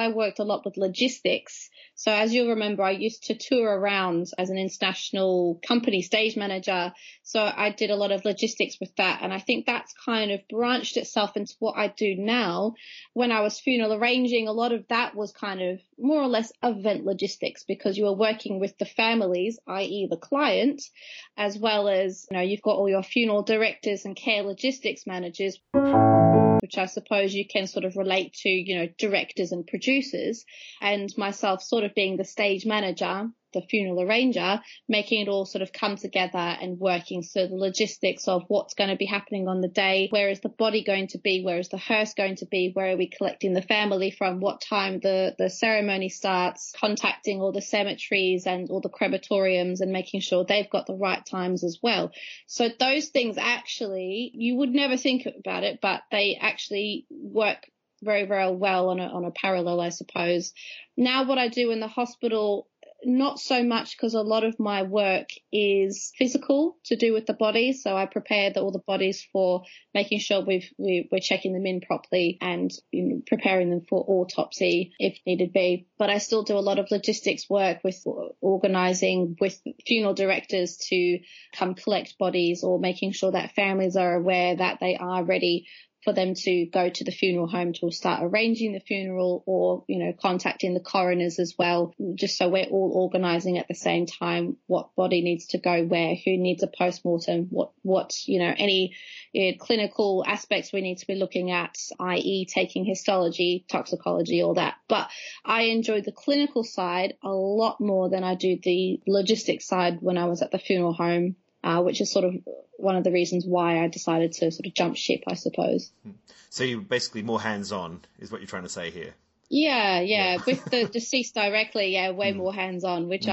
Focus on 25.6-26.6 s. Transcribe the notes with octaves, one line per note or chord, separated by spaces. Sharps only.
C#4
A2
E3
A3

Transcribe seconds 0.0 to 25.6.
I worked a lot with logistics so as you'll remember, I used to tour around as an international company stage manager. So I did a lot of logistics with that. And I think that's kind of branched itself into what I do now. When I was funeral arranging, a lot of that was kind of more or less event logistics because you were working with the families, i.e. the client, as well as, you know, you've got all your funeral directors and care logistics managers,